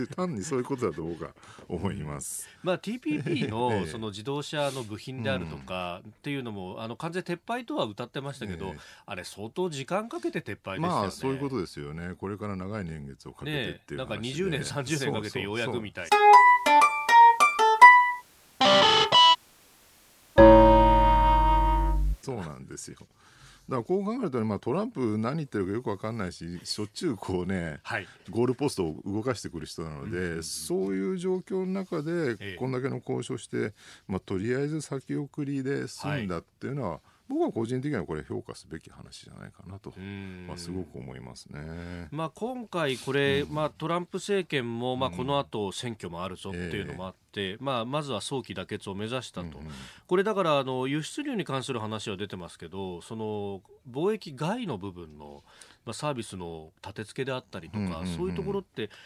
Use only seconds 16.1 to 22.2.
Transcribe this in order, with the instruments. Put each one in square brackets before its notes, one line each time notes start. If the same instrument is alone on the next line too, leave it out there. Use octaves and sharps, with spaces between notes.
[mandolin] G#4
B5
D4
D6
A#4
D6
A4
B5
[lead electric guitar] C4 D5
G#4 A4
E5 B5
[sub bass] G1 [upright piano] A2 [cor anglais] D#4 [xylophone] C#5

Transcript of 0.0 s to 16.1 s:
いう単にそういうことだと僕は 思います、うん、まあ TPP のその自動車の部品であるとかっていうのも、あの完全撤廃とは歌ってましたけど、ね、あれ相当時間かけて撤廃でしたよね。まあそういうことですよね。これから長い年月をかけてっていう、ね、なんか20年30年かけてようやくみたいな。